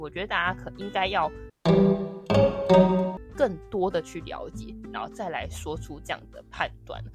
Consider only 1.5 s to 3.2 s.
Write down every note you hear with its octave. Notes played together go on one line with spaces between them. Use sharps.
E3 G3
G#2 C#4
F#3 D#4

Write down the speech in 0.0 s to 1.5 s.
我觉得大家可应该要